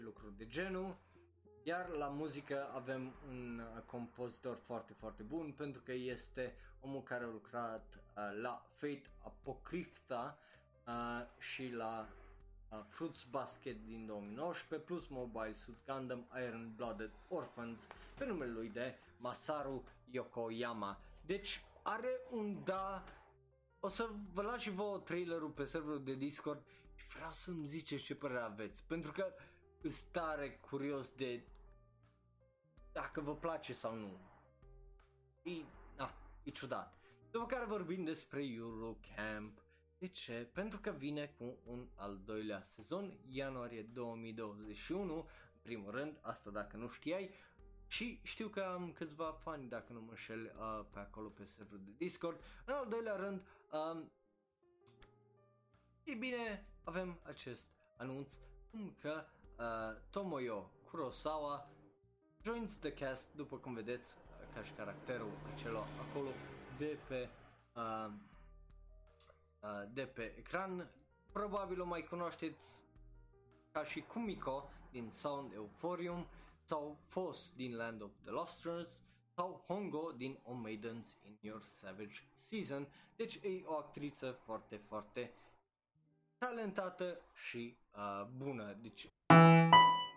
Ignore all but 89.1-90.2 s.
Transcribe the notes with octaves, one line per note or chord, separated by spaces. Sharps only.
E3
B5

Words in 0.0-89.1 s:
lucruri de genul. Iar la muzică avem un uh, compozitor foarte, foarte bun pentru că este omul care a lucrat uh, la Fate Apocrypha uh, și la uh, Fruits Basket din 2019 plus Mobile Suit Gundam Iron Blooded Orphans pe numele lui de Masaru Yokoyama. Deci are un da o să vă las și vouă trailerul pe serverul de Discord și vreau să-mi ziceți ce părere aveți. Pentru că sunt tare curios de dacă vă place sau nu. E, ah, e ciudat. După care vorbim despre Eurocamp. De ce? Pentru că vine cu un al doilea sezon, ianuarie 2021, în primul rând, asta dacă nu știai, și știu că am câțiva fani, dacă nu mă înșel, uh, pe acolo pe serverul de Discord. În al doilea rând, um, e bine, avem acest anunț cum că uh, Tomoyo Kurosawa joins the cast, după cum vedeți, uh, ca și caracterul acela acolo de pe uh, uh, de pe ecran. Probabil o mai cunoașteți ca și Kumiko din Sound Euphorium sau Foss din Land of the Lustrous sau Hongo din O Maidens in Your Savage Season. Deci e o actriță foarte, foarte talentată și uh, bună. Deci